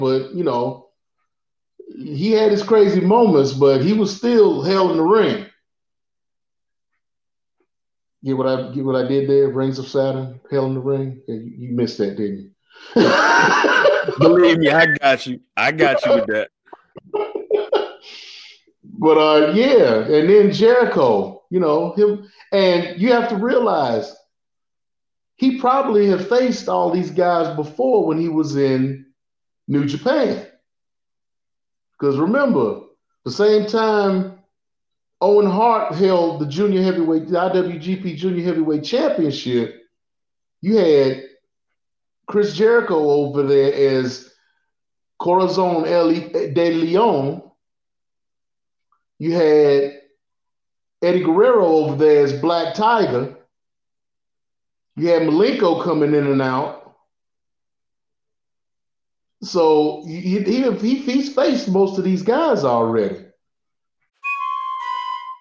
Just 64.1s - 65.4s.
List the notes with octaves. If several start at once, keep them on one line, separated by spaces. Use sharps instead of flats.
C#6 D#7
C6
B5